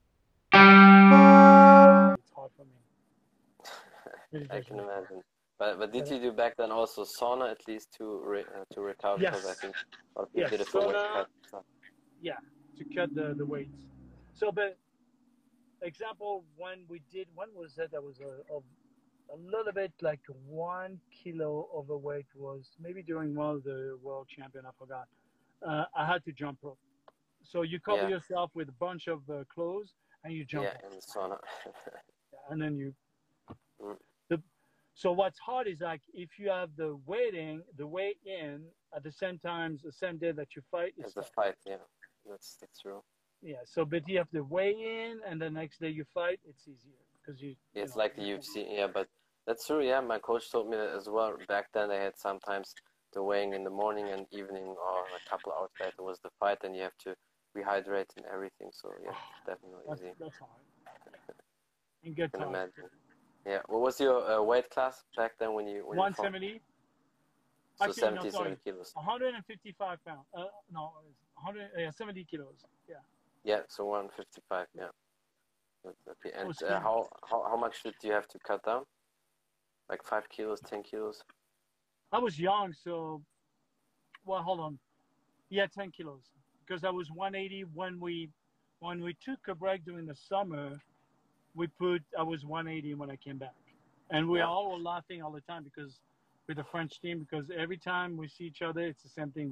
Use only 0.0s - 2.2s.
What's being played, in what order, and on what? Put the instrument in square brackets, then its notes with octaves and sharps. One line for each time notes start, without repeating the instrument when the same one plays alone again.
[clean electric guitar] G3 G4
[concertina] C#4